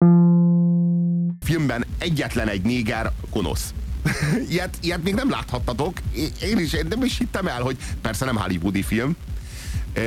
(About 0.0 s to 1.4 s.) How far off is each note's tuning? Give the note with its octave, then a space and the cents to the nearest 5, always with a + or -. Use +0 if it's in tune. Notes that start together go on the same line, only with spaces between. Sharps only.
F3 -20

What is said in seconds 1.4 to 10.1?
filmben egyetlen egy néger gonosz. ilyet, ilyet még nem láthattatok. Én is én nem is hittem el, hogy persze nem hollywoodi film,